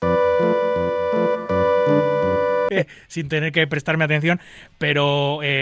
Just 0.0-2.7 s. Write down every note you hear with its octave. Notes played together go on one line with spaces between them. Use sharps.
F2 B4 D5
F3 A3
F2
F3 A3
F#2 B4 D5
D3 G#3 D4
F#2